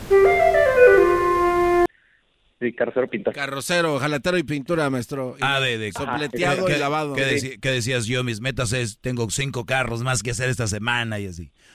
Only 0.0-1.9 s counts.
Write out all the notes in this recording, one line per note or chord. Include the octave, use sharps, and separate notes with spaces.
G4
F5
E5
D5
C5
B4
G4
F4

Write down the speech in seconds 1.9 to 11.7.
Sí, carrocero pintor. Carrocero, jalatero y pintura, maestro. Y Ah, de, de Sopleteado ¿Qué- y qué- lavado. ¿qué, decías yo? Mis metas es, tengo cinco carros más que hacer esta semana y así.